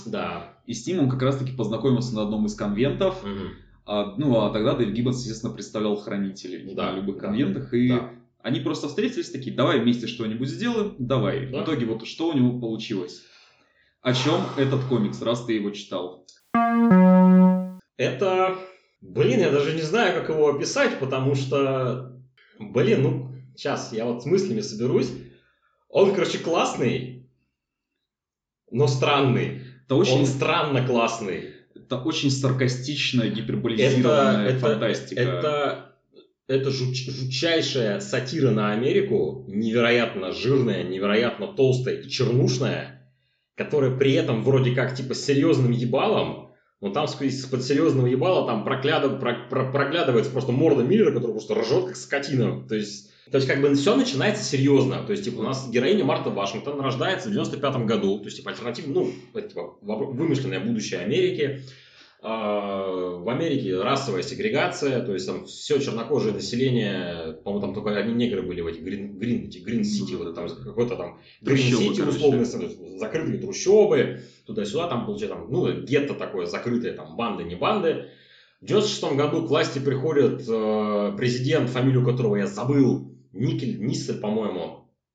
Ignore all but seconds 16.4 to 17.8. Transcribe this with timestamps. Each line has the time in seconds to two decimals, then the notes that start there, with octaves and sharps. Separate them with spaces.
16.54 A#3
16.91 F#3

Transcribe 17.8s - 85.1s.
Это, блин, я даже не знаю, как его описать, потому что, блин, ну, сейчас я вот с мыслями соберусь. Он, короче, классный, но странный. Это очень... Он странно классный. Это очень саркастичная, гиперболизированная это, фантастика. Это, это это жуч, жутчайшая сатира на Америку, невероятно жирная, невероятно толстая и чернушная, которая при этом вроде как типа с серьезным ебалом, но там из-под серьезного ебала там проглядыв, про, про, проглядывается просто морда Миллера, который просто ржет как скотина. То есть, то есть как бы все начинается серьезно. То есть типа у нас героиня Марта Вашингтон рождается в 95 году. То есть типа альтернативно, ну, это, типа вымышленное будущее Америки а, в Америке расовая сегрегация, то есть там все чернокожее население, по-моему, там только одни негры были в этих Грин, Грин, эти Грин Сити, вот там какой-то там Грин Сити, условно, закрытые трущобы, туда-сюда, там, получается, там, ну, гетто такое, закрытое, там, банды, не банды. В 96 году к власти приходит э, президент, фамилию которого я забыл, Никель, Ниссель, по-моему.